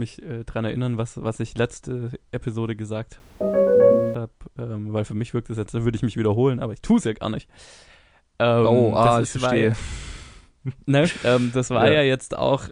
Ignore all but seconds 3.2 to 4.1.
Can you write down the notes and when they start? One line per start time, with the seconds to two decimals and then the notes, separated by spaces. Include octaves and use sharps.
3.41 G3 D#5
3.54 G3 C#5
3.67 B4
3.75 A#2
3.80 C#5
3.91 A#2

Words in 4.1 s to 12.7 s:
habe, ähm, weil für mich wirkt es jetzt, da würde ich mich wiederholen, aber ich tue es ja gar nicht. Ähm, oh, ah, ich verstehe. ne, ähm, das war ja. ja. jetzt auch,